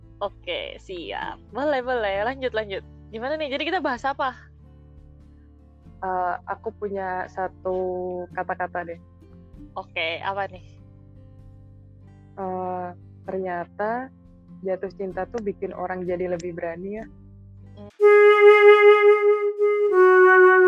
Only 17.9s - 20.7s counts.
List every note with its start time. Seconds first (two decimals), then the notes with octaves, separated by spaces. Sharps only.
18.00 G#4
19.58 G#4
19.90 F#4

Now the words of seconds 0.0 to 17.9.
Oke, siap. Boleh, boleh. Lanjut, lanjut. Gimana nih? Jadi kita bahas apa? Eh, aku punya satu kata-kata deh. Oke, apa nih? Eh, ternyata jatuh cinta tuh bikin orang jadi lebih berani ya.